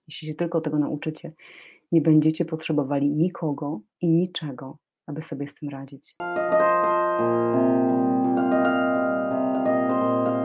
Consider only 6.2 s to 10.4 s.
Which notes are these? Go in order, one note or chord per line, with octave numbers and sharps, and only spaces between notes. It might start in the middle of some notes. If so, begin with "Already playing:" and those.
Already playing: F3 F5
D#5
F3 D#5
C5
F3 C5
A#2
C3
G3
A#2
F5
D#5
G3 F5
G3
C3
F5
A#2 D#5
C5
A#2
F5